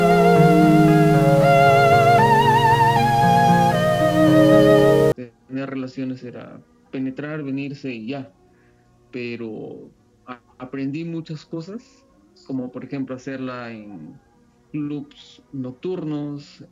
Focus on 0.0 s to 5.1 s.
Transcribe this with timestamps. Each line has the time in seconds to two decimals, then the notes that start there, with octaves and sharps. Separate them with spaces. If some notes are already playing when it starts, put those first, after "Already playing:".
Already playing: F3 G#3 F5
0.10 A#4
0.35 D#3
0.62 G#3
0.88 G#4
1.14 C#3
1.40 G#3 F5
1.66 A#2
1.92 A#2
2.18 G#3 A#5
2.44 A#2
2.70 A#2
2.96 A#3 G#5
3.22 F3
3.48 F3
3.74 F3 D#5
4.00 D#4
4.27 C#3
4.52 G#3
4.78 A#4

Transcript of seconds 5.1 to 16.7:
tener relaciones era penetrar, venirse y ya. Pero aprendí muchas cosas, como por ejemplo hacerla en clubs nocturnos,